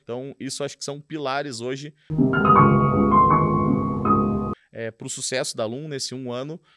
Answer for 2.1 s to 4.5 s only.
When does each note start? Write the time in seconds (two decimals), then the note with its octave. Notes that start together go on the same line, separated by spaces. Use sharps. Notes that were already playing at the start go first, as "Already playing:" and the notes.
Already playing: D#3
2.18 C3
2.33 F6
2.45 D#6
2.55 C#2 C#6
2.93 C#2
3.11 C6
3.30 D#3 C#6
3.67 C3
4.05 C#2 D#6